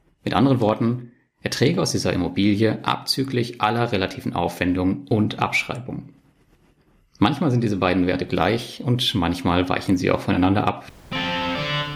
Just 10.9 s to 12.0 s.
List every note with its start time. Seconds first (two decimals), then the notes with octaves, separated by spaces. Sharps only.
11.13 C4 A4
11.55 D3 D5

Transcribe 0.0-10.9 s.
Mit anderen Worten, Erträge aus dieser Immobilie abzüglich aller relativen Aufwendungen und Abschreibungen. Manchmal sind diese beiden Werte gleich und manchmal weichen sie auch voneinander ab.